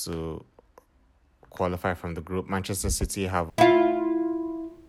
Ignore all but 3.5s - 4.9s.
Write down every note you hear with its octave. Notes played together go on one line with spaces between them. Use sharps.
E4 F4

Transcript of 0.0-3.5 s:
to qualify from the group. Manchester City have